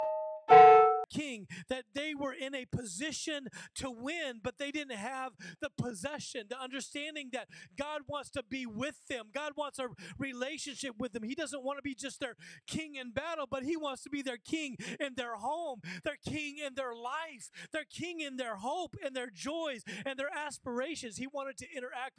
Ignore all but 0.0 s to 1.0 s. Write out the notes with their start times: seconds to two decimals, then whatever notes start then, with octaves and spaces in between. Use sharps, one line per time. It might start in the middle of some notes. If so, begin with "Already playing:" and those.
Already playing: D#5 A5
0.49 A4 A#4 F#5 A5